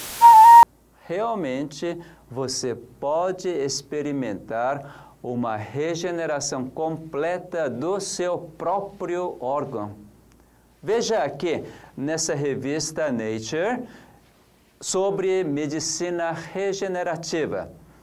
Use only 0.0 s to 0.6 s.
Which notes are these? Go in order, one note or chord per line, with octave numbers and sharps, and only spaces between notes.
A#5
A5
A#5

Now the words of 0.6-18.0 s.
realmente você pode experimentar uma regeneração completa do seu próprio órgão. Veja aqui nessa revista Nature sobre medicina regenerativa.